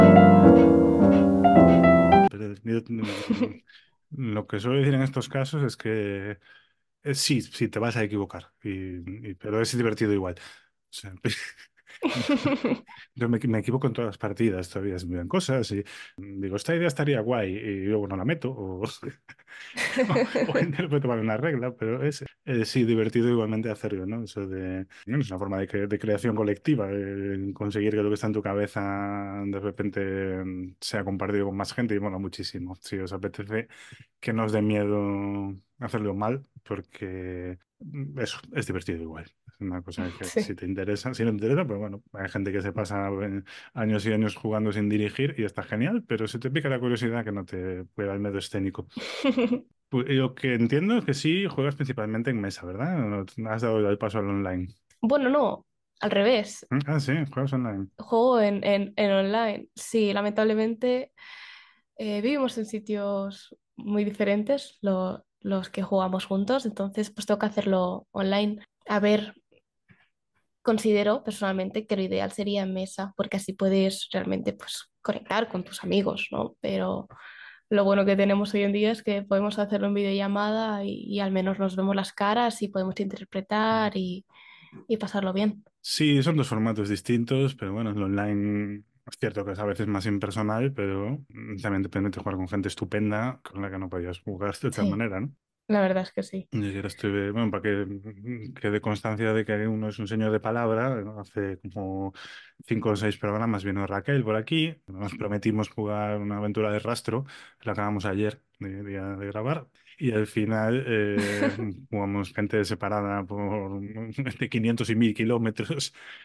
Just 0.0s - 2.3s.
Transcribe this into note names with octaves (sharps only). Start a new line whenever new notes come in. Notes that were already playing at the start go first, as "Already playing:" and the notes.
Already playing: G1 G2 F3 A#3 C#4 E5
F5
E2 E3 A#3 C#4
G2 G3 C#4
F5
F1 E2 C3 F3 C4 E5
E5
G3 G5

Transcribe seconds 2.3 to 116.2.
Pero el miedo- lo que suelo decir en estos casos es que eh, sí, sí, te vas a equivocar, y, y- pero es divertido igual. O sea, yo me, me equivoco en todas las partidas, todavía se me dan cosas y digo, esta idea estaría guay y luego no la meto o, o interpreto mal una regla, pero es, es sí divertido igualmente hacerlo, ¿no? Eso de, es una forma de, cre- de creación colectiva, eh, conseguir que lo que está en tu cabeza de repente mm, sea compartido con más gente y mola muchísimo. Si os apetece, que no os dé miedo hacerlo mal, porque mm, eso es divertido igual. Es una cosa que si te interesa, si no te interesa, pues bueno, hay gente que se pasa eh, años y años jugando sin dirigir y está genial, pero si te pica la curiosidad, que no te pueda el miedo escénico. Pues, lo que entiendo es que sí juegas principalmente en mesa, ¿verdad? No has dado el paso al online. Bueno, no, al revés. Mm, Ah, sí, juegas online. Juego en, en, en online. Sí, lamentablemente eh, vivimos en sitios muy diferentes lo- los que jugamos juntos, entonces pues tengo que hacerlo online. A ver, considero personalmente que lo ideal sería en mesa, porque así puedes realmente pues conectar con tus amigos, ¿no? Pero lo bueno que tenemos hoy en día es que podemos hacerlo en videollamada y, y al menos nos vemos las caras y podemos interpretar y, y pasarlo bien. Sí, son dos formatos distintos, pero bueno, el online es cierto que es a veces más impersonal, pero mm, también te permite jugar con gente estupenda con la que no podías jugar de otra Sí, manera, ¿no? la verdad es que sí. Yo ayer estuve, bueno, para que mm, quede constancia de que uno es un señor de palabra, hace como cinco o seis programas vino Raquel por aquí, nos prometimos jugar una aventura de rastro, la acabamos ayer de, de- de grabar, y al final eh, jugamos gente separada por entre 500 y 1000 kilómetros,